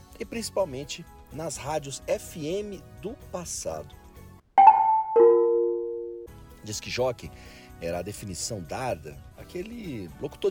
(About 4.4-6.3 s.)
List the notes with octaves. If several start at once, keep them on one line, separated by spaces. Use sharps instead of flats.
G5
A5
F4 A#4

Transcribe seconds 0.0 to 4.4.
e principalmente nas rádios FM do passado.